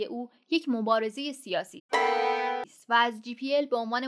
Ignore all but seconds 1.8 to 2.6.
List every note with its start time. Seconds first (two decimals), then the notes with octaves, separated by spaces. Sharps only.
1.93 A#3 B3 A4 G5 B5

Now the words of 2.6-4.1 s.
است و از GPL به عنوان